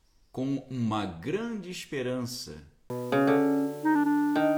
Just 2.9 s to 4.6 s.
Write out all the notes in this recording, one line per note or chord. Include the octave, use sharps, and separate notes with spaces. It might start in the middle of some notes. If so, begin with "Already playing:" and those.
Already playing: B2
C#3 C#4
D3
D#4
D4
D4
D#3